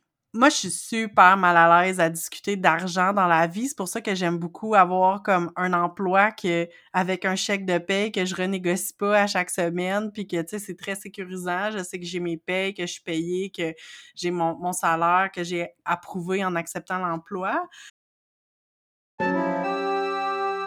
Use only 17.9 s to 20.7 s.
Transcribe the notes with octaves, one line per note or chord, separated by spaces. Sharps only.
F#3 C#4 A5
F3 E4
G4 E6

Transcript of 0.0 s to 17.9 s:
moi, je suis super mal à l'aise à discuter d'argent dans la vie. C'est pour ça que j'aime beaucoup avoir comme un emploi que, avec un chèque de paye que je renégocie pas à chaque semaine, puis que, tu sais, c'est très sécurisant. Je sais que j'ai mes payes, que je suis payée, que j'ai mon, mon salaire, que j'ai approuvé en acceptant l'emploi.